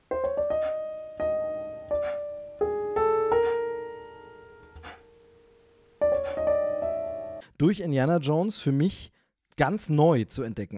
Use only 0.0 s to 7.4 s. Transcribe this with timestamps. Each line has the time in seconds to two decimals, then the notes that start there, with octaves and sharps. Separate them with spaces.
0.11 C5
0.24 C#5
0.37 D5
0.50 D#5
1.20 D#5
1.91 D5
2.61 G#4
2.96 A4
3.32 A#4
6.01 D5
6.12 C#5
6.37 D#5
6.47 D5
6.82 E5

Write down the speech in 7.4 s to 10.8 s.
durch Indiana Jones für mich ganz neu zu entdecken.